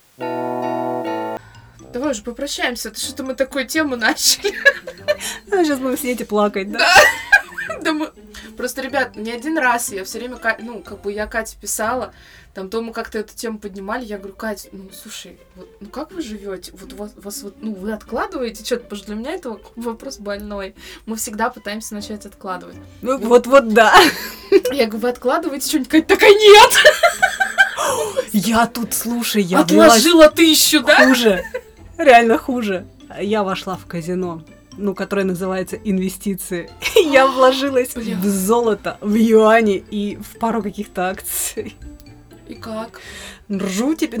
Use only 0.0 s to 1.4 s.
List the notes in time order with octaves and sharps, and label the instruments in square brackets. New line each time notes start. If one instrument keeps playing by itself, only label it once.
[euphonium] B2 [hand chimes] E4 B4 E5 A5
[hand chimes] E4 B4 E5 A5
[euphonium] A2 [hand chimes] E4 B4 E5 A5